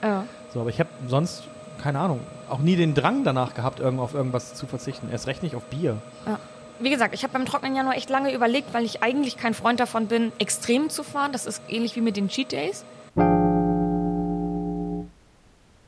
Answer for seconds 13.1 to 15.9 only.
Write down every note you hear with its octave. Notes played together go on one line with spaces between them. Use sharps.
G#1 F3 D4 G#4 F5 G5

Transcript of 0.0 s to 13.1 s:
Ja. So, aber ich habe sonst keine Ahnung, auch nie den Drang danach gehabt, irgend auf irgendwas zu verzichten. Erst recht nicht auf Bier. Ja. Wie gesagt, ich habe beim trockenen Januar echt lange überlegt, weil ich eigentlich kein Freund davon bin, extrem zu fahren. Das ist ähnlich wie mit den Cheat Days.